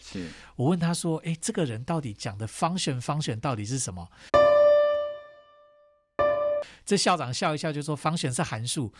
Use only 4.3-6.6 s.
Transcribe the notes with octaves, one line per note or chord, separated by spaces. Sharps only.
D5
D5